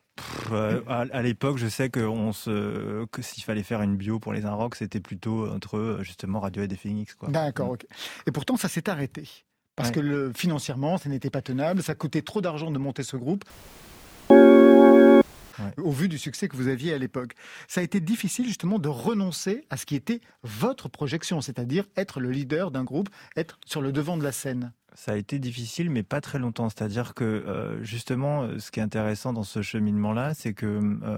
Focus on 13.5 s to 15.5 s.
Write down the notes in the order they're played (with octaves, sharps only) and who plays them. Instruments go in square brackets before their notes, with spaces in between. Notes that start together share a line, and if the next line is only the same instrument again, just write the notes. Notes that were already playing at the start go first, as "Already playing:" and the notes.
[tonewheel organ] A#3 C#4 F4 G4 C#5 G#5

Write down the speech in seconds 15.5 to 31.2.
Ouais. au vu du succès que vous aviez à l'époque. Ça a été difficile justement de renoncer à ce qui était votre projection, c'est-à-dire être le leader d'un groupe, être sur le devant de la scène. Ça a été difficile, mais pas très longtemps. C'est-à-dire que euh, justement, euh, ce qui est intéressant dans ce cheminement-là, c'est que euh,